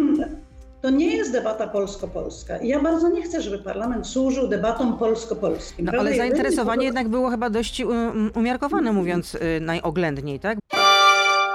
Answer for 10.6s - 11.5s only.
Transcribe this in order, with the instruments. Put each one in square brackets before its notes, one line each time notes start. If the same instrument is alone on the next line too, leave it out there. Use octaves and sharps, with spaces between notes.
[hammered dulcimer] G4 F5 [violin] D5 D6